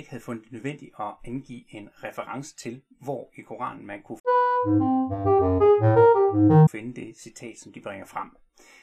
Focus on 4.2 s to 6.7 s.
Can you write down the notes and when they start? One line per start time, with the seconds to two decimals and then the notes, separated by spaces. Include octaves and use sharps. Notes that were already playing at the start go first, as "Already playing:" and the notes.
4.27 B4
4.65 G#2
4.79 C4
5.09 G2
5.26 G4
5.40 F#2
5.60 G#4
5.80 A2
5.96 A#4
6.15 G4
6.30 G#2
6.49 D#3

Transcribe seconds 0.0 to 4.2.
ikke havde fundet det nødvendigt at angive en reference til, hvor i Koranen man kunne